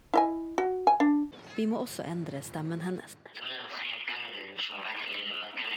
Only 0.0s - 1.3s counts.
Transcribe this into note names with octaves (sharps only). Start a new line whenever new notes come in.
E4 D#5 G#5
F#4
G#5
D4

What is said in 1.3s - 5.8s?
Vi må også endre stemmen hennes.